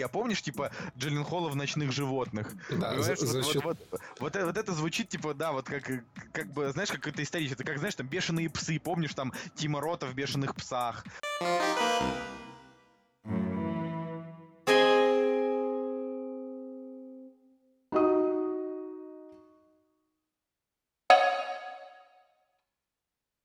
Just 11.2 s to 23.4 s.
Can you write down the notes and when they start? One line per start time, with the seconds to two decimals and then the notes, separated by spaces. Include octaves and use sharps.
11.23 D5
11.41 F3 F4
11.60 D#4 G4
11.77 A#3 B4
12.00 C2
13.25 F#2 A2
13.54 E3
14.67 C4 G#4 D#5 G#5 C6
17.92 D#4 F#4 D#5 D#6
21.10 C#5 D#5 F#5